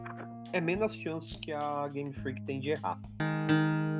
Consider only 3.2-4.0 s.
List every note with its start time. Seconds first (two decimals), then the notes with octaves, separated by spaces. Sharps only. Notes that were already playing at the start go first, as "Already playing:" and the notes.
Already playing: D#3 G#3
3.49 D#3